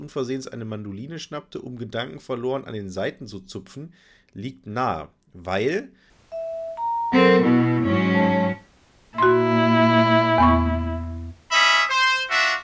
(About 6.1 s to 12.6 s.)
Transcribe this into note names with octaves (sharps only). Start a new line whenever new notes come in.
E5
A#5
F#3 C4 A4 A#4
B2 E4
G#2 F#3 C#4
C#5 A5
A#2 E4 F#4 C6
E2 B3 C#6
C#4 D#5 E5 B5 D#6
C5
D4 F4 F#4 E5